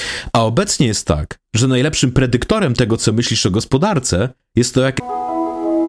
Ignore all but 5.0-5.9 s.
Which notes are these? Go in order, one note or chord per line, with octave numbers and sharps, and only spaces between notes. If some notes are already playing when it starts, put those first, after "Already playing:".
Already playing: B3
G#4
E4
G#4
G#3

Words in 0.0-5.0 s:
A obecnie jest tak, że najlepszym predyktorem tego, co myślisz o gospodarce, jest to, jaka